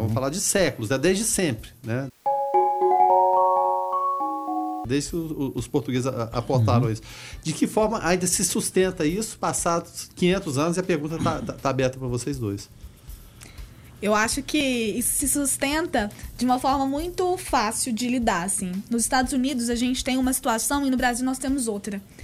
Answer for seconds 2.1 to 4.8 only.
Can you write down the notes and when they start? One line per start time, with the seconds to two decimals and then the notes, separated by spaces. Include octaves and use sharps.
2.26 C#5 G#5
2.54 F#4 G#5
2.81 F#4 G#5
2.91 F#5
3.00 G#5
3.09 C#5 A#5
3.33 A#5
3.37 C#5 C#6
3.56 G#5
3.64 F#4 A#5
3.93 C#5 C#6
4.20 D#4 G#5
4.48 D#4 F#5